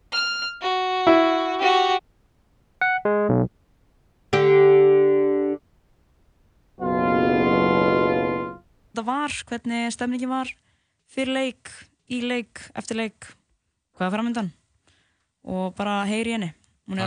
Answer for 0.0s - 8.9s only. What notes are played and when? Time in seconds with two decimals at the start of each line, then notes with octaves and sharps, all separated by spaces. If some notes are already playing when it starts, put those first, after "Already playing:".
0.12 F6
0.62 F#4
1.07 E4
1.59 F#4 G4
2.81 F#5
3.05 G#3
3.29 B1
4.33 D3 G4
6.80 F#1 B1 B2 F4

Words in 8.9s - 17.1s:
þetta var, hvernig stemningin var fyrir leik, í leik, eftir leik hvað er framöndan og bara heyri henni hún er